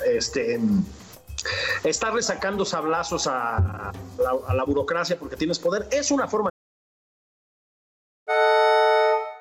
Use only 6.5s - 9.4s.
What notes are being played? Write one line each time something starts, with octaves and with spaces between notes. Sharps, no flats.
A4 D#5 F#5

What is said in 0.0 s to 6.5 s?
Este, estarle sacando sablazos a, a la, a la burocracia porque tienes poder es una forma